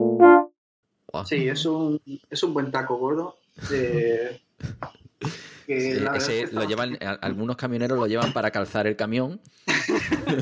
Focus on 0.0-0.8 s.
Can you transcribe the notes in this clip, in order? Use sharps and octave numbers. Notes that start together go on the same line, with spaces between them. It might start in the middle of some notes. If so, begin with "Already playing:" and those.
Already playing: A#2 A3
D4 F4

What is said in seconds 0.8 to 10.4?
Sí, es un, es un buen taco gordo lo llevan, algunos camioneros lo llevan para calzar el camión.